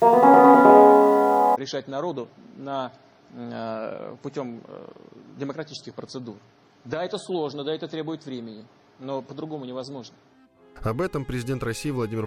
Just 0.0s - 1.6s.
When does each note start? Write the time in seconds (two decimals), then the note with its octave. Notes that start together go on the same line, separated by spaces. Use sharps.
0.02 A#3
0.13 B3
0.23 C#4
0.34 B3
0.44 C#4
0.54 B3
0.65 G#3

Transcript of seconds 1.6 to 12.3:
решать народу на, э, путем э, демократических процедур. Да, это сложно, да, это требует времени, но по-другому невозможно. Об этом президент России Владимир